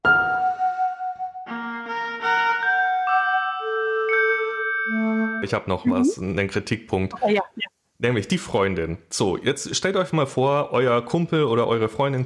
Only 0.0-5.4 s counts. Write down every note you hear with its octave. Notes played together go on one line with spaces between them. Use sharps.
F#5 F6
A#3
A#4
A#4 F#5
F#5 G6
D6 E6
A4
G6 C#7
A3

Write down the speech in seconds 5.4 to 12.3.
ich habe noch mhm. was, einen Kritikpunkt. Oh, ja, ja. Nämlich die Freundin. So, jetzt stellt euch mal vor, euer Kumpel oder eure Freundin